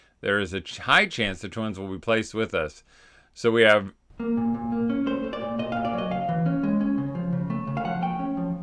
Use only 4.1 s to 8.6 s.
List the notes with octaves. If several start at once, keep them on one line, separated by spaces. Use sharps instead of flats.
A#3
A#2
A#2
A#3
C#4
A3 C5
A3
D5
A#2
A#2 D#5
F5
A#2
D5
F#3 D#5
C#3 F5
E3
C#4
G#3
C#4
C#3
F3
C#3
A3
C#3
F5
F3 F#5
A3 G5
C#4
F3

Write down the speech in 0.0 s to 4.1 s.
there is a high chance the twins will be placed with us. So we have